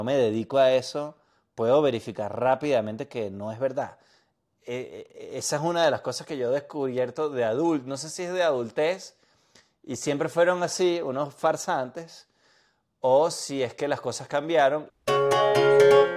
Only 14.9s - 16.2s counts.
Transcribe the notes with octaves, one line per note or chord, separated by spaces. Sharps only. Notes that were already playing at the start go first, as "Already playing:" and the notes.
C#3 F#4
G#3 F#4
C#3 F4
F3
C#4